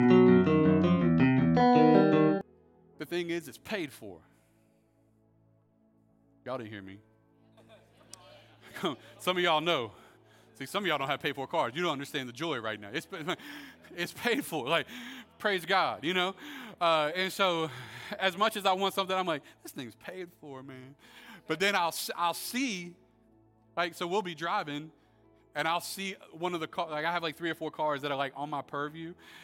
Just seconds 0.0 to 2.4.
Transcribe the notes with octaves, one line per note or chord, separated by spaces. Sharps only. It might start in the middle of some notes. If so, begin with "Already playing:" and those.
Already playing: B2
F#3
F#2
D#3
F#2
F3
E2
C3
E2
B3
D#3
G3
D#3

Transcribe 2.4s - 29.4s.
The thing is, it's paid for. Y'all didn't hear me. some of y'all know. See, some of y'all don't have paid for cars. You don't understand the joy right now. It's, it's paid for. Like, praise God, you know? Uh, and so, as much as I want something, I'm like, this thing's paid for, man. But then I'll, I'll see, like, so we'll be driving, and I'll see one of the cars, like, I have like three or four cars that are like on my purview.